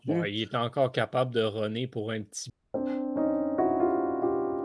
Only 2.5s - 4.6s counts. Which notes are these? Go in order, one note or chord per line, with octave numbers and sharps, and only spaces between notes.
C4 D4
C#4 D#4
E4 F#4
F4 G4
F4 G4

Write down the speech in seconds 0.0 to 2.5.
plus. Il est encore capable de runner pour un petit